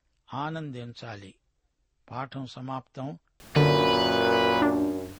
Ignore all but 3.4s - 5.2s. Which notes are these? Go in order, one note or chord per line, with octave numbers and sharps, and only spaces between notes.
F#2 A#2 D3 B4
D4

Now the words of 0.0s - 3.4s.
ఆనందించాలి. పాఠం సమాప్తం.